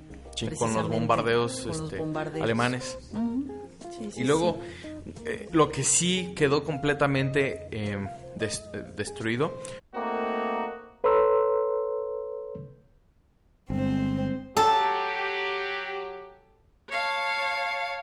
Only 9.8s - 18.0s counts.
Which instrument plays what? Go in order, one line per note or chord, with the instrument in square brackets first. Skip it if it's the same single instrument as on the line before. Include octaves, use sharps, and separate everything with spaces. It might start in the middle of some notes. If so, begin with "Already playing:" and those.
[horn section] A3 A#3 C4 D#4 F#4
[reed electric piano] A4 B4 C#5 A#5 C6 E6
[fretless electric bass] G1 [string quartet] G#3 C4 C5
[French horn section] F#3 G4 [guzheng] A4
[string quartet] C#5 F5 A5